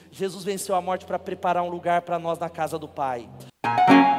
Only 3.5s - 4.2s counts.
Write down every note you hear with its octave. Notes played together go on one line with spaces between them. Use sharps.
A#2 G#5
F#5
F#3 A#3 C#4 F5 G#5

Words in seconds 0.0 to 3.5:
Jesus venceu a morte para preparar um lugar para nós na casa do Pai.